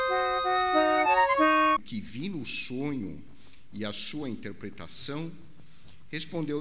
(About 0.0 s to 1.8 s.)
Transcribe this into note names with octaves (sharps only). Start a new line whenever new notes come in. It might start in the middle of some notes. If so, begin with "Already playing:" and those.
Already playing: C5 D#6
F#4
F#4
D#4
F#5
C#5 A5
A#5
C6
D#4 C#6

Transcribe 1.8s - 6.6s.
que vi no sonho e a sua interpretação? Respondeu